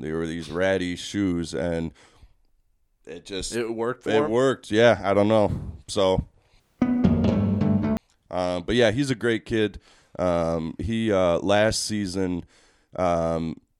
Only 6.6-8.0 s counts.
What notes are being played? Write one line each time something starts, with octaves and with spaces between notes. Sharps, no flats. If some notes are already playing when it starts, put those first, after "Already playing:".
B3
G#1 F2 F#3 A#3
G2 F#3 G#3 A3
G2 D3 A3
D2 A3